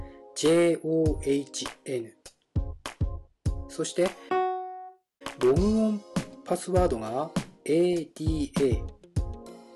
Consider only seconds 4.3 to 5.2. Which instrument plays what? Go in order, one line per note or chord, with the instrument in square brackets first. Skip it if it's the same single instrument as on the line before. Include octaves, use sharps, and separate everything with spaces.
[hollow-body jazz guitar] F#4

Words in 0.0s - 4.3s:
JOHN。そして、